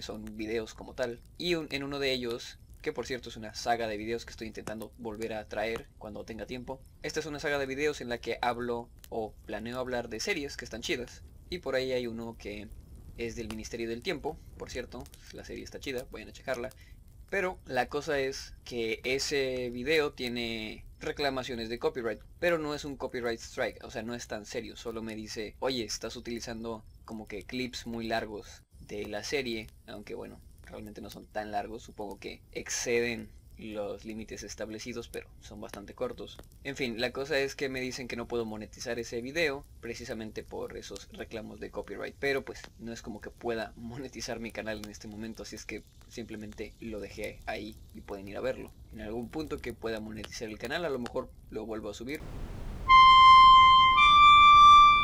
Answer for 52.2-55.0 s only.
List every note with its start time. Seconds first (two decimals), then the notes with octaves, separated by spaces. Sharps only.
52.89 C6
53.97 D6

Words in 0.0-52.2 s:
son videos como tal. Y en uno de ellos que por cierto es una saga de videos que estoy intentando volver a traer cuando tenga tiempo. Esta es una saga de videos en la que hablo o planeo hablar de series que están chidas. Y por ahí hay uno que es del Ministerio del Tiempo, por cierto, la serie está chida, vayan a checarla. Pero la cosa es que ese video tiene reclamaciones de copyright, pero no es un copyright strike, o sea, no es tan serio, solo me dice, oye, estás utilizando como que clips muy largos de la serie, aunque bueno, realmente no son tan largos, supongo que exceden los límites establecidos, pero son bastante cortos. En fin, la cosa es que me dicen que no puedo monetizar ese video, precisamente por esos reclamos de copyright, pero pues no es como que pueda monetizar mi canal en este momento, así es que simplemente lo dejé ahí y pueden ir a verlo. En algún punto que pueda monetizar el canal, a lo mejor lo vuelvo a subir,